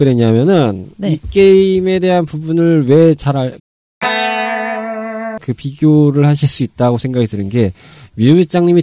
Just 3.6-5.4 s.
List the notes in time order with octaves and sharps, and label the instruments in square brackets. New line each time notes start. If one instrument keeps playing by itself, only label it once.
[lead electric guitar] A3 [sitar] B3